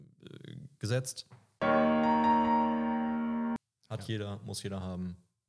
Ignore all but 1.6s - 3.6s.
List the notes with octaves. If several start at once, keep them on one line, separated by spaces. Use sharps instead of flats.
D#2 D#3 A#3 D#4 C#5
A#5
A#5
A#5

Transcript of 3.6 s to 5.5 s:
Hat jeder, muss jeder haben.